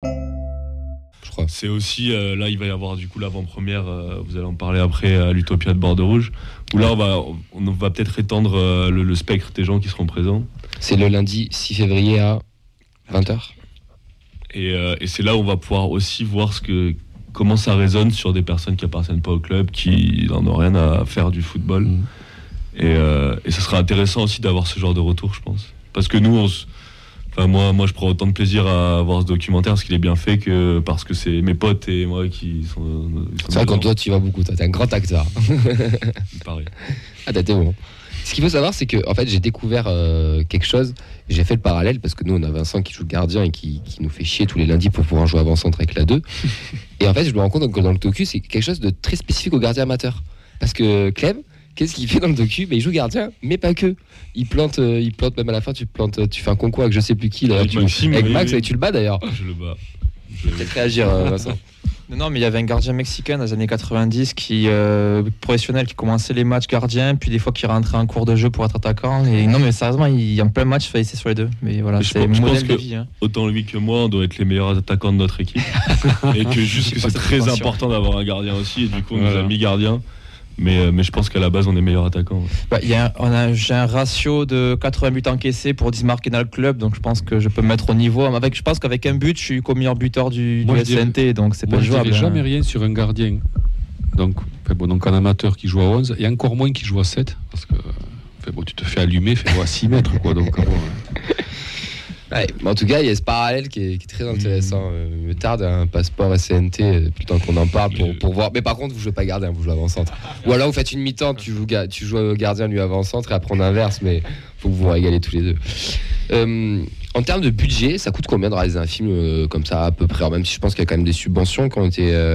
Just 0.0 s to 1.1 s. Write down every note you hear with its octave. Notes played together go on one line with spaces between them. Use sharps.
C#2 C4 E5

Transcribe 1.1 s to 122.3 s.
je crois. C'est aussi, euh, là, il va y avoir du coup l'avant-première, euh, vous allez en parler après, à l'Utopia de Bordeaux Rouge, où là, on va, on va peut-être étendre euh, le, le spectre des gens qui seront présents. C'est le lundi 6 février à 20h. Et, euh, et c'est là où on va pouvoir aussi voir ce que, comment ça résonne sur des personnes qui appartiennent pas au club, qui n'en ont rien à faire du football. Mm. Et, euh, et ce sera intéressant aussi d'avoir ce genre de retour, je pense. Parce que nous, on se- Enfin, moi, moi, je prends autant de plaisir à voir ce documentaire parce qu'il est bien fait que parce que c'est mes potes et moi qui sont. sont C'est vrai, quand dedans. toi tu y vas beaucoup, toi t'es un grand acteur. Pareil. Ah, été bon. Ce qu'il faut savoir, c'est que en fait, j'ai découvert euh, quelque chose. J'ai fait le parallèle parce que nous, on a Vincent qui joue le gardien et qui, qui nous fait chier tous les lundis pour pouvoir jouer avant-centre avec la 2. et en fait, je me rends compte que dans le docu, c'est quelque chose de très spécifique aux gardiens amateurs. Parce que Clem, qu'est-ce qu'il fait dans le docu? Ben, Il joue gardien, mais pas que. Il plante, euh, il plante même à la fin, tu, plantes, tu fais un concours avec je sais plus qui. Avec tu- Maxime, avec oui, Max, oui. et tu le bats d'ailleurs. Je le bats. Je- Peut-être réagir, euh, Vincent. Non, non, mais il y avait un gardien mexicain dans les années 90 qui euh, professionnel qui commençait les matchs gardiens, puis des fois qui rentrait en cours de jeu pour être attaquant. Et non, mais sérieusement, il, en plein match, il fallait essayer sur les deux. Mais voilà, c'est je modèle pense de vie. hein. Autant lui que moi, on doit être les meilleurs attaquants de notre équipe. et que juste que c'est très important d'avoir un gardien aussi. Et du coup, on nous a mis gardien. Mais, euh, mais je pense qu'à la base, on est meilleurs attaquants. ouais. Bah, il y a un- on a, j'ai un ratio de 80 buts encaissés pour 10 marqués dans le club, donc je pense que je peux me mettre au niveau. Avec, je pense qu'avec un but, je suis co-meilleur buteur du, Moi, du je dirais- SNT, donc c'est pas je jouable. dirais hein. jamais rien sur un gardien. Donc, bon, donc un amateur qui joue à 11 et encore moins qui joue à 7 parce que bon, tu te fais allumer, fais à 6 mètres quoi. Donc, bon, euh. Ouais, mais en tout cas, il y a ce parallèle qui est, qui est très intéressant. Il me tarde un passeport SCNT euh, qu'on en parle pour, pour voir. Mais par contre, vous jouez pas gardien, vous jouez avant-centre. Ou alors vous faites une mi-temps, tu joues, tu joues gardien, lui avant-centre, et après on inverse, mais faut que vous vous régalez tous les deux. Euh, en termes de budget, ça coûte combien de réaliser un film euh, comme ça à peu près? Alors, Même si je pense qu'il y a quand même des subventions qui ont été,